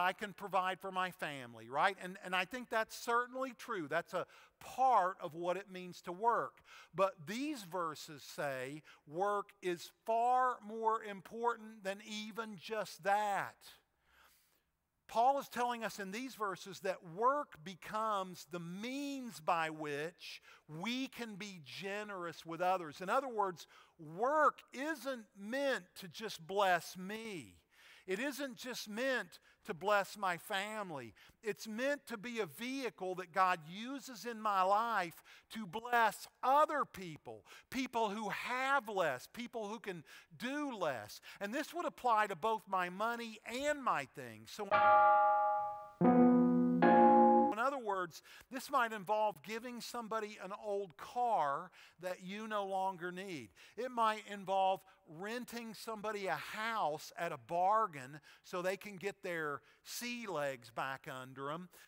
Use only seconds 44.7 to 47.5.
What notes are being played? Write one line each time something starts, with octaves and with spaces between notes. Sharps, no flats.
D#5 G#5 D6 F6
F3 B3
A#3 D4 F4 C5 G#5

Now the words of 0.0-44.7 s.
I can provide for my family, right? And, and I think that's certainly true. That's a part of what it means to work. But these verses say work is far more important than even just that. Paul is telling us in these verses that work becomes the means by which we can be generous with others. In other words, work isn't meant to just bless me. It isn't just meant to bless my family. It's meant to be a vehicle that God uses in my life to bless other people, people who have less, people who can do less. And this would apply to both my money and my things. So,